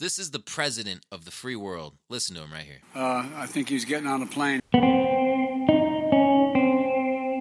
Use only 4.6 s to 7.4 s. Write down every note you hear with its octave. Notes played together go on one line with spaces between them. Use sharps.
B3
C4
D#4
C#4
C4